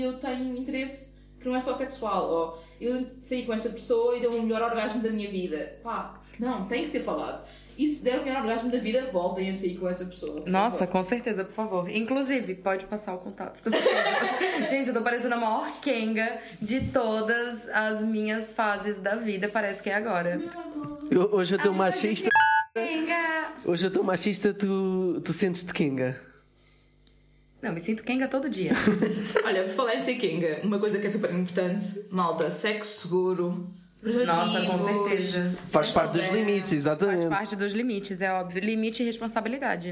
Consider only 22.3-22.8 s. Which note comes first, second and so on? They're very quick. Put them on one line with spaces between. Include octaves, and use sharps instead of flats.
G#6 A5 F#6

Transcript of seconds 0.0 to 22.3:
eu tenho interesse que não é só sexual, ou eu saí com esta pessoa e deu o melhor orgasmo da minha vida. Pá, não, tem que ser falado. E se der o melhor orgasmo da vida, voltem a sair com essa pessoa. Nossa, favor. com certeza, por favor. Inclusive, pode passar o contato. Gente, eu tô parecendo a maior kenga de todas as minhas fases da vida. Parece que é agora. Eu- hoje eu estou Ai, machista.